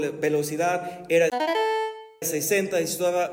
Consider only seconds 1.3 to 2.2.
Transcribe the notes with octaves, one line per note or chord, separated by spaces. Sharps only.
B3
D#4
E4
A4